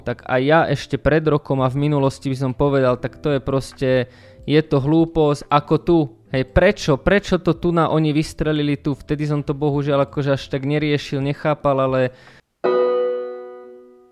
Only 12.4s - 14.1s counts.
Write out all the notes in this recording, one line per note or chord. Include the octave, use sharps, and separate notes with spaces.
B3 F#4